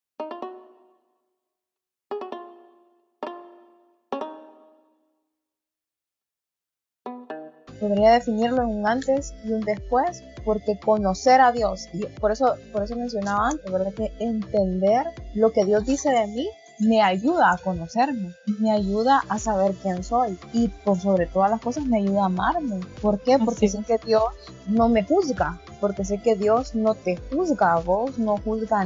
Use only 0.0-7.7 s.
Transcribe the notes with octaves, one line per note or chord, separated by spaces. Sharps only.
D#4
F4
F#4
G#4
F#4
F4
D#4
F4
C#4
D#4
B3
D#3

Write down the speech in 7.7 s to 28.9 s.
Podría definirlo en un antes y un después porque conocer a Dios, y por eso, por eso mencionaba antes, ¿verdad? Que entender lo que Dios dice de mí me ayuda a conocerme, me ayuda a saber quién soy y por sobre todas las cosas me ayuda a amarme. ¿Por qué? Porque sé que Dios no me juzga, porque sé que Dios no te juzga a vos, no juzga a